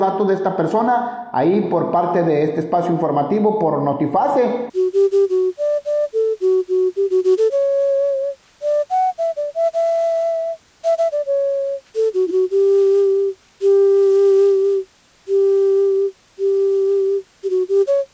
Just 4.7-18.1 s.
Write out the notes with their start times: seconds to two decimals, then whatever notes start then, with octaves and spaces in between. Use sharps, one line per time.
4.75 F#4
4.93 G4
5.12 G4
5.30 F#4
5.58 D5
5.86 D5
6.13 A4
6.41 F#4
6.69 F#4
6.96 G4
7.10 F#4
7.24 F#4
7.38 A4
7.52 C#5
8.62 D5
8.90 F#5
9.18 E5
9.37 D5
9.55 E5
9.74 E5
10.84 E5
10.98 E5
11.12 D5
11.26 C#5
11.95 A4
12.14 F#4
12.28 E4
12.32 F#4
12.51 G4
13.62 G4
15.28 G4
16.39 G4
17.43 G4
17.50 F#4
17.69 G4
17.87 C#5